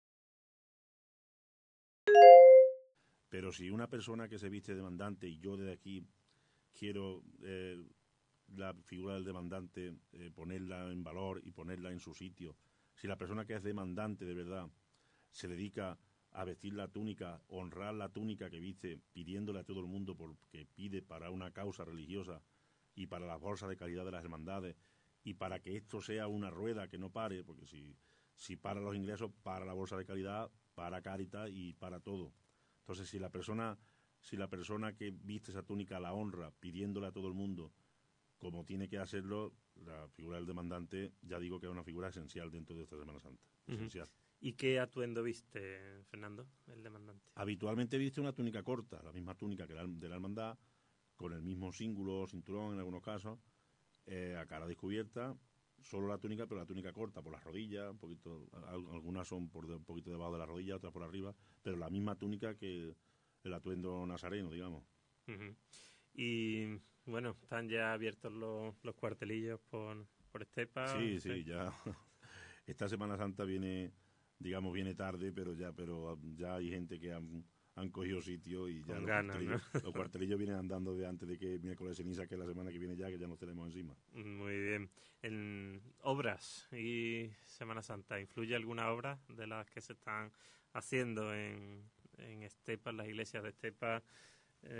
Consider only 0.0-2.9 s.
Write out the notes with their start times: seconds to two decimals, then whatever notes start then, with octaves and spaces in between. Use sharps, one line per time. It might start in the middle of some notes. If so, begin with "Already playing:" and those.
2.07 G#4
2.15 F5
2.22 C5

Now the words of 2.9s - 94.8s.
Pero si una persona que se viste demandante y yo desde aquí quiero eh, la figura del demandante, eh, ponerla en valor y ponerla en su sitio. Si la persona que es demandante de verdad se dedica a vestir la túnica, honrar la túnica que viste, pidiéndole a todo el mundo porque pide para una causa religiosa y para la bolsa de calidad de las hermandades y para que esto sea una rueda que no pare, porque si, si para los ingresos, para la bolsa de calidad, para Caritas y para todo. Entonces, si la persona, si la persona que viste esa túnica la honra, pidiéndole a todo el mundo, como tiene que hacerlo, la figura del demandante, ya digo que es una figura esencial dentro de esta Semana Santa. Esencial. ¿Y qué atuendo viste, Fernando, el demandante? Habitualmente viste una túnica corta, la misma túnica que la de la hermandad, con el mismo símbolo, cinturón en algunos casos, eh, a cara descubierta, solo la túnica, pero la túnica corta, por las rodillas, un poquito, algunas son por un poquito debajo de la rodilla, otras por arriba, pero la misma túnica que el atuendo nazareno, digamos. Y bueno, están ya abiertos los, los cuartelillos por, por Estepa. Sí, sí, ya. Esta Semana Santa viene digamos, viene tarde, pero ya, pero ya hay gente que han, han cogido sitio y ya los, cuartelillos, vienen andando de antes de que miércoles ceniza, que es la semana que viene ya, que ya nos tenemos encima. Muy bien. En obras y Semana Santa, ¿influye alguna obra de las que se están haciendo en, en Estepa, en las iglesias de Estepa?